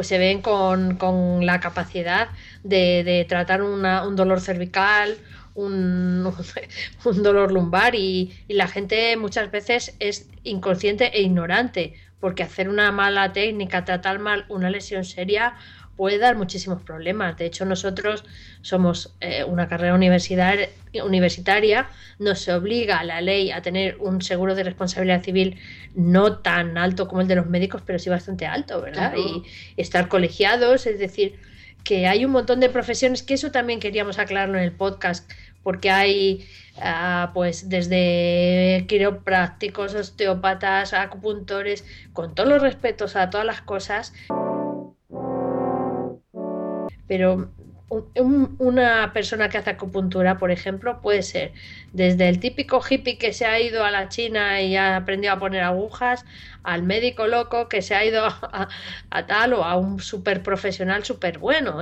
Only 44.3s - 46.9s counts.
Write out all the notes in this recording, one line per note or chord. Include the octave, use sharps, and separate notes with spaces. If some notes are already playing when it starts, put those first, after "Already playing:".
Already playing: C3 F#3 A3 D4
E2 B2 F#3 C4
F#3 A3 D4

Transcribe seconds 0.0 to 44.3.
pues se ven con, con la capacidad de, de tratar una- un dolor cervical, un, un dolor lumbar y, y la gente muchas veces es inconsciente e ignorante, porque hacer una mala técnica, tratar mal una lesión seria puede dar muchísimos problemas. De hecho, nosotros somos eh, una carrera universitaria, nos obliga la ley a tener un seguro de responsabilidad civil no tan alto como el de los médicos, pero sí bastante alto, ¿verdad? Claro. Y estar colegiados, es decir, que hay un montón de profesiones, que eso también queríamos aclararlo en el podcast, porque hay ah, pues desde quiroprácticos, osteópatas, acupuntores, con todos los respetos a todas las cosas,